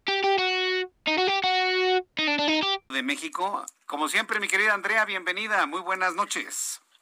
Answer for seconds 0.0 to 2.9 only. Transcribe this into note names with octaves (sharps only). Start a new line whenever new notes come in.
G4
G4
F#4
D#4
F#4
G4
F#4
D#4
D4
D4
D#4
G4